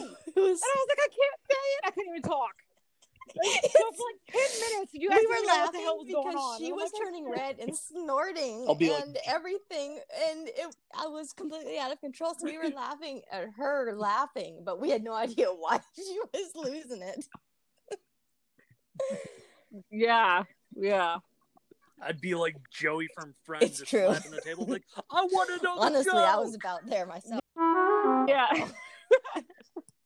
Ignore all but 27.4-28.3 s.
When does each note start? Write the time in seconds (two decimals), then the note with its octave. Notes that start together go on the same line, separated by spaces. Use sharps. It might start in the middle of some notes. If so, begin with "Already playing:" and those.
27.59 E4
27.75 F#4
27.89 G#4
28.06 C4